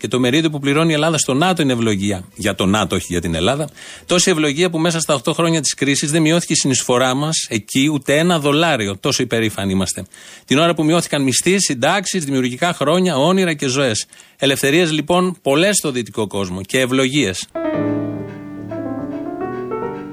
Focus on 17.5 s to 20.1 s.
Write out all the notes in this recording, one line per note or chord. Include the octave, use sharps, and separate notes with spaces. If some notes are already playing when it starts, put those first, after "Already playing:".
E4
D#4
A2 E3 G#3 D4
D3 G3
A2 F#3
E4
C#4
C4
C#3 F#3 D4
E4
F4
B2 G#3 F#4
A4
D3 G3 A#4